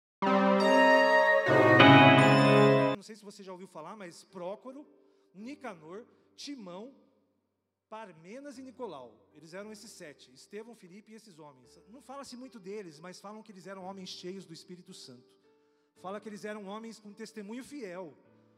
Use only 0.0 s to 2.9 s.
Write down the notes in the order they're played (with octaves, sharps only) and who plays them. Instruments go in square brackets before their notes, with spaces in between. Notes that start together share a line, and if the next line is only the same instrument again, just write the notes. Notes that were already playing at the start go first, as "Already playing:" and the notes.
[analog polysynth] G3 C4
[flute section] A4 C#5 D#5 [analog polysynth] A#5
[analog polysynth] A2 C3 F#4 [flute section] D#4 C5 D#5
[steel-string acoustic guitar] C#3 [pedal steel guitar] E4 D#5 F#5 [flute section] E5 G#5
[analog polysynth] G#3 A6 [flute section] C5